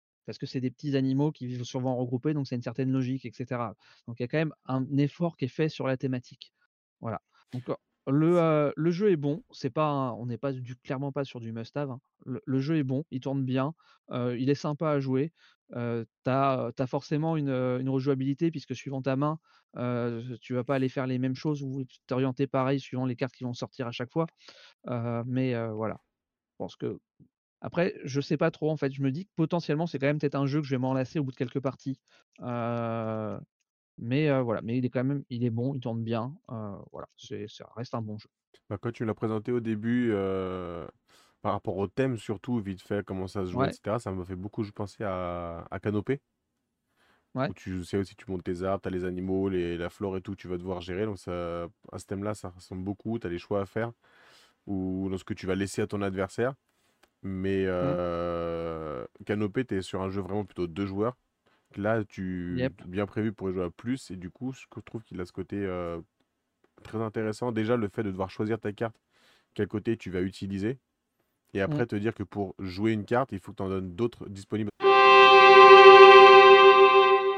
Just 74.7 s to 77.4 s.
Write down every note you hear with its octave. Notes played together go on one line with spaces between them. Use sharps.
G4 C5